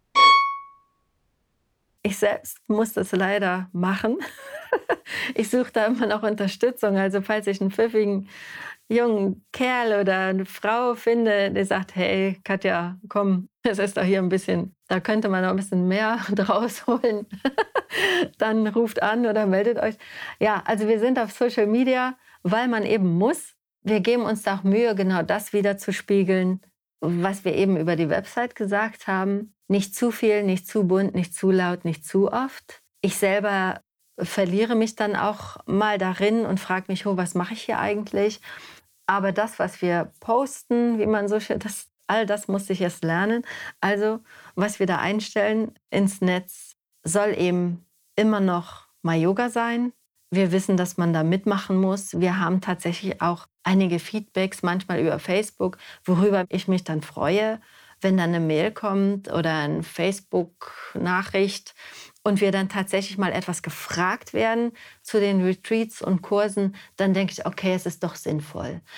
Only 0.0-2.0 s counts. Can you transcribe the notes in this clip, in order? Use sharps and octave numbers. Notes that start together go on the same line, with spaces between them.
C#6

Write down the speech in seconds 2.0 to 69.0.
Ich selbst muss das leider machen. ich suche da immer noch Unterstützung. Also falls ich einen pfiffigen jungen Kerl oder eine Frau finde, die sagt, hey Katja, komm, es ist doch hier ein bisschen, da könnte man noch ein bisschen mehr draus holen, dann ruft an oder meldet euch. Ja, also wir sind auf Social Media, weil man eben muss. Wir geben uns da auch Mühe, genau das wieder zu spiegeln, was wir eben über die Website gesagt haben. Nicht zu viel, nicht zu bunt, nicht zu laut, nicht zu oft. Ich selber verliere mich dann auch mal darin und frage mich, oh, was mache ich hier eigentlich? Aber das, was wir posten, wie man so schön, das, all das musste ich erst lernen. Also, was wir da einstellen ins Netz, soll eben immer noch mal Yoga sein. Wir wissen, dass man da mitmachen muss. Wir haben tatsächlich auch einige Feedbacks, manchmal über Facebook, worüber ich mich dann freue wenn dann eine Mail kommt oder eine Facebook-Nachricht und wir dann tatsächlich mal etwas gefragt werden zu den Retreats und Kursen, dann denke ich, okay, es ist doch sinnvoll.